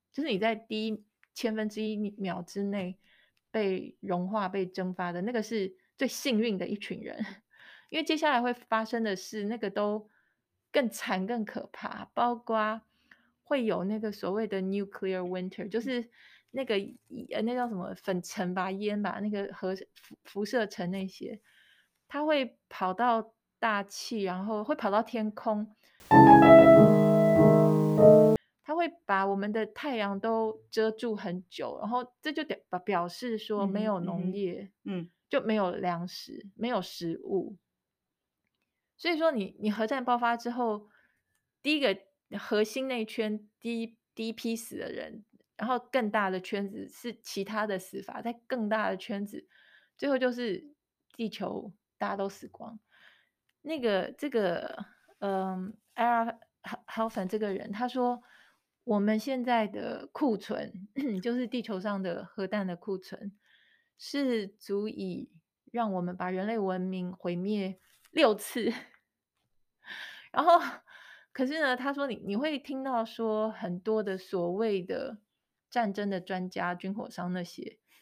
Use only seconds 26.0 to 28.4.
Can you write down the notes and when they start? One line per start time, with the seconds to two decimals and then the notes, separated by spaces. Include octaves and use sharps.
26.11 C#3 E3 G#3 A5
26.27 G#5
26.42 E5
26.58 E5
26.74 D#3 G#3
27.36 D#3 G#3
27.98 D#3 A3 D#5